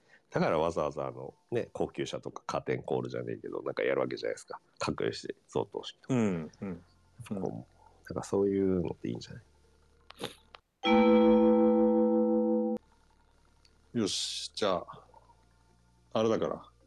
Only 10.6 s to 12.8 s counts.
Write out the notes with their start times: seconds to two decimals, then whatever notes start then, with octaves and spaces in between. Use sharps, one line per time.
10.83 A3 A#3 E4 B4 G5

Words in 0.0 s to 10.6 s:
だからわざわざあのね高級車とかカーテンコールじゃねえけどなんかやるわけじゃないですか。格上して贈答式とか、うんうん。こうなんかそういうのっていいんじゃない？